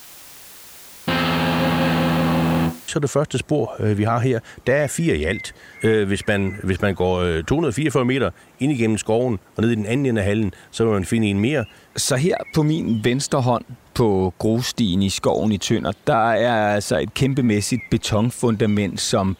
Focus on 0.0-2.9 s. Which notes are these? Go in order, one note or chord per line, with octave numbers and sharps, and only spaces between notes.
E2 C4